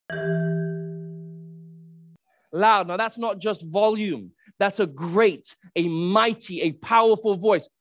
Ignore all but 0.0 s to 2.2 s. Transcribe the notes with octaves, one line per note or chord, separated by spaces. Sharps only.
E3 G4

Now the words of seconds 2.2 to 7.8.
Loud. Now, that's not just volume, that's a great, a mighty, a powerful voice.